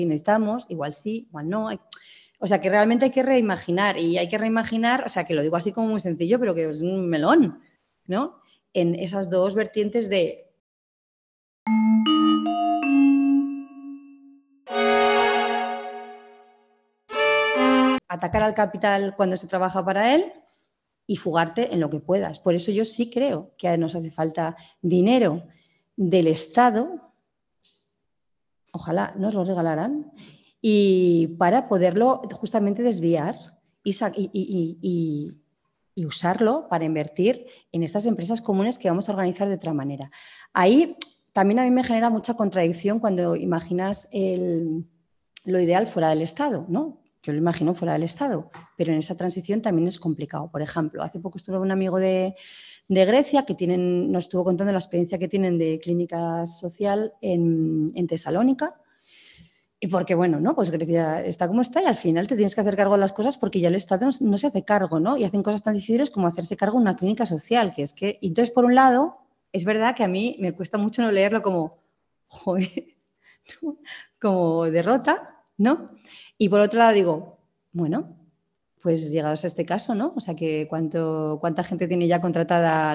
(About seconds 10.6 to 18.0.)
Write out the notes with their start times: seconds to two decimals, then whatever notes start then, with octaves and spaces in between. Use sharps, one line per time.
11.67 A3
12.06 D#4
12.46 F5
12.83 C#4
14.72 A#3 G#4 C#5 F#5
17.11 A4 D5
17.57 C4 G#4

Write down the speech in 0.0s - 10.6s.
necesitamos, igual sí, igual no. o sea, que realmente hay que reimaginar y hay que reimaginar, o sea, que lo digo así como muy sencillo, pero que es un melón, ¿no? En esas dos vertientes de